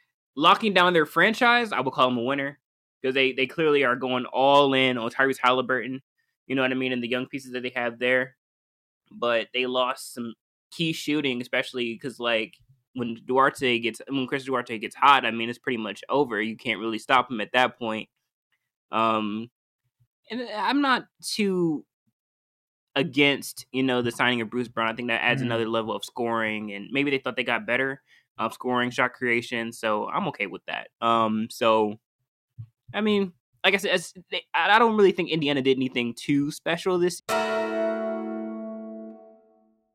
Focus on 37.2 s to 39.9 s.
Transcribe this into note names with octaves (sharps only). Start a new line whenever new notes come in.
A3 E4 F#4 A#4